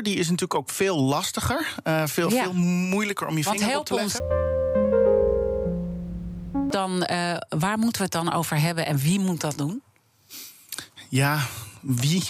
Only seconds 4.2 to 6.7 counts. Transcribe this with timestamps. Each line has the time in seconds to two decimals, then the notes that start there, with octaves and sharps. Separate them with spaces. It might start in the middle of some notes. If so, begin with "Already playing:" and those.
Already playing: E2 C5 D5
4.30 E2 C5 D5
4.75 G#3 C5
4.84 C#5
4.92 A#4 C5
5.05 G#4 A#4
5.20 B1
5.65 F3
6.09 G#1
6.54 C#4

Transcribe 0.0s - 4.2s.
Die is natuurlijk ook veel lastiger. uh, veel, Ja. veel moeilijker om je vinger op te ons leggen.